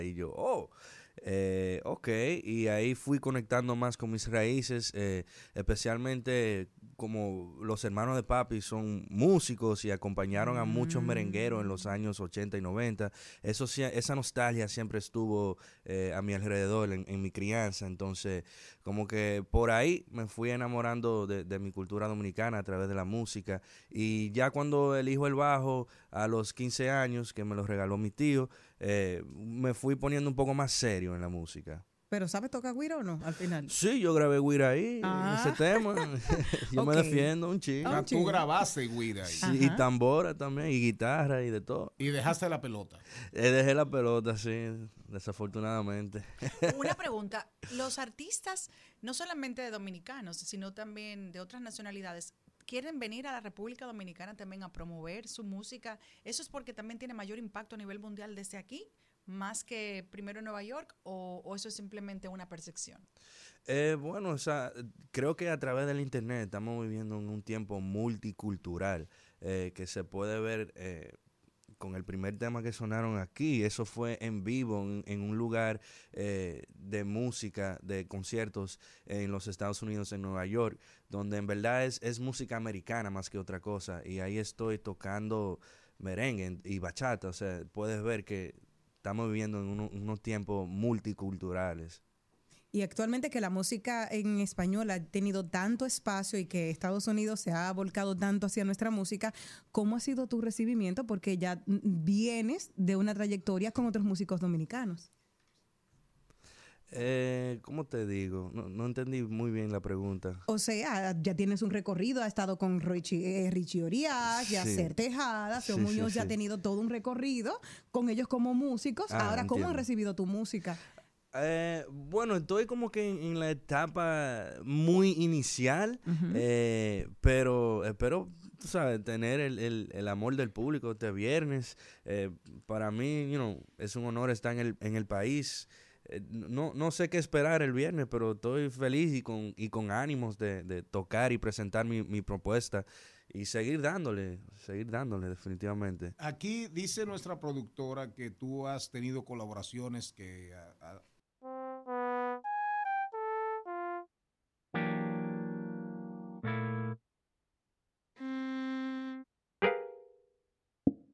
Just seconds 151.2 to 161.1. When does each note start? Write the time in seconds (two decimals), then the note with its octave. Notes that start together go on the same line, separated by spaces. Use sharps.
151.44 C4
151.87 B3
152.45 G#5
152.85 G5
153.14 A4
153.67 F4
154.74 E3 F#3 A#3 D4 G4
156.43 A#2 A3 A#3 E4
158.20 C4
159.62 G4 G#4 A#4 B4 F5